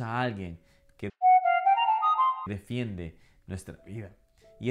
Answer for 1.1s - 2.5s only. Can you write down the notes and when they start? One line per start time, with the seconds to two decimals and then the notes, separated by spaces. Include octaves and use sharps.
1.22 F#5
1.44 F5
1.65 G5
1.76 A#5
1.86 A5
2.02 D#6
2.18 C6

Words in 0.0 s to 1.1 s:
a alguien que